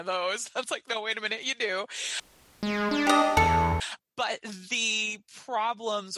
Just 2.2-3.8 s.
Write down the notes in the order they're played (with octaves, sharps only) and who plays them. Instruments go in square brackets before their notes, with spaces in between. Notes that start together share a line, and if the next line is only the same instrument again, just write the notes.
[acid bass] G#3
D4
[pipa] G4 D#5
[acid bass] E2 [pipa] A4